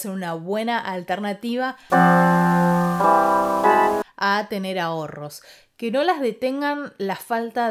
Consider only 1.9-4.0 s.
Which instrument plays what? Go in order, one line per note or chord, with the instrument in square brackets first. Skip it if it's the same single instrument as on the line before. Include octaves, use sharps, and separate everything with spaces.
[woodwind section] F3 [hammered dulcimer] C4 D5 F#5
[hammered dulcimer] E3 G3
[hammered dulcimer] G#3 [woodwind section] F#4 A5 B5